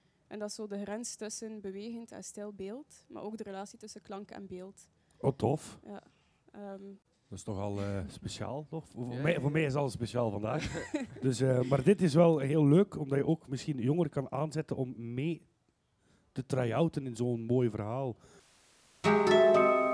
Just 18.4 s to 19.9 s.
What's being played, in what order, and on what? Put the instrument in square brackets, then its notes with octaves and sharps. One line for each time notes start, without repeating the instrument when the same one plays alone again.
[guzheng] F#3 G#3 G4
[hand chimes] F#4 [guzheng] A4 E5
[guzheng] C4 [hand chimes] D#5 D#6 C#7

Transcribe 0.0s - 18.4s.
En dat is zo de grens tussen bewegend en stil beeld, maar ook de relatie tussen klank en beeld. Oh, tof. Ja. Ehm, Dat is toch al eh, speciaal, toch? Voor, Ja, mij, voor mij is alles speciaal vandaag. dus, eh, maar dit is wel heel leuk, omdat je ook misschien jongeren kan aanzetten om mee te try-outen in zo'n mooi verhaal.